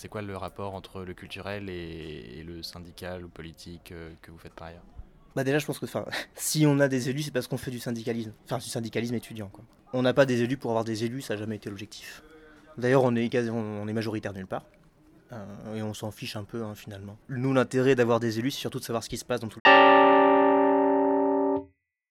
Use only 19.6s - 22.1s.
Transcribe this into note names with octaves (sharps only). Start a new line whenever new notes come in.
C#4 G4 D5 A5 A#5